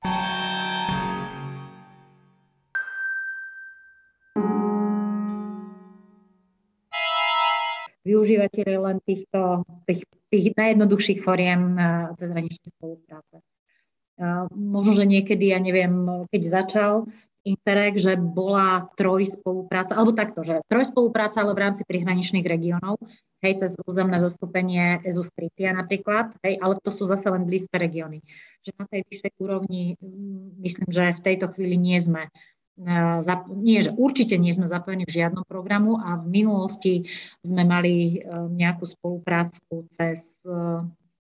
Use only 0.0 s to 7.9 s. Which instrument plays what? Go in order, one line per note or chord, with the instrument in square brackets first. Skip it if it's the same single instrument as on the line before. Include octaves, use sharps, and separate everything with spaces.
[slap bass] F#3 [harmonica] G5 A5 A#5
[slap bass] C#3 F#3
[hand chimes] G6
[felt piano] F#3 G#3
[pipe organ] E5 F5 G#5 A#5 B5 E6